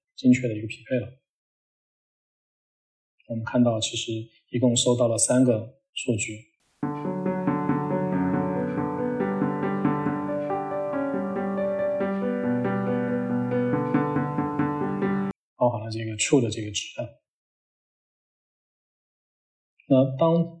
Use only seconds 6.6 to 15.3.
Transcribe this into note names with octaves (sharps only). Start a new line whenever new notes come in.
D3
F#3
F#3
D3
D3
F#3
F#2
D3
B3
D3
B3
G3
D3
G3
D3
D3
D5
G4
D5
C#4
G3
G3
D5
D5
G3
B3
B2
G3
B3
B3
B2
B3
D3
D3
D3
D3
D3
G3
G3